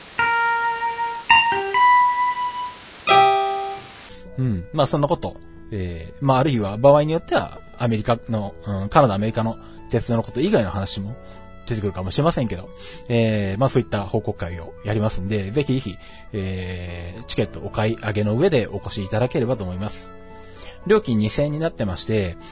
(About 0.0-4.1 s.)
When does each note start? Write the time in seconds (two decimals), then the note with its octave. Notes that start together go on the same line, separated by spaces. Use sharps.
0.19 A#4
1.30 A#5
1.52 G4
1.74 B5
3.07 G4 E5 D#6